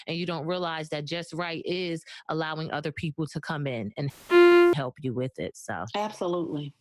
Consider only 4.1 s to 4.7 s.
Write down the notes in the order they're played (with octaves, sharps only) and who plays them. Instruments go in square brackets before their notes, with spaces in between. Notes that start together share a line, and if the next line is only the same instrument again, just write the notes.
[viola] F4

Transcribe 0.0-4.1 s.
And you don't realize that just right is allowing other people to come in and